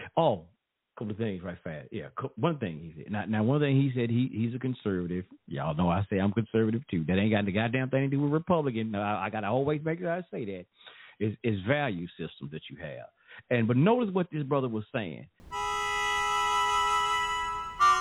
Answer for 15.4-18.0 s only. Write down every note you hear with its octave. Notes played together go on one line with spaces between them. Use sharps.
G#4 B5 E6
F#4 C6 D6 F6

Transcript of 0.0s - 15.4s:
Oh, couple of things right fast. Yeah, one thing he said. Now, now one thing he said he he's a conservative. Y'all know I say I'm conservative too. That ain't got the goddamn thing to do with Republican. I, I got to always make sure I say that. Is is value system that you have. And but notice what this brother was saying.